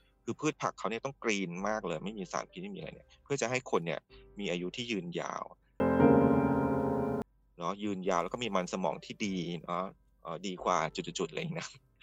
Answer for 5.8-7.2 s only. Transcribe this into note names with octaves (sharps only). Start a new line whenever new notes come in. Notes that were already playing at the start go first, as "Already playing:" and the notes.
Already playing: F1 C5
D#2 C#3 G#3 A#4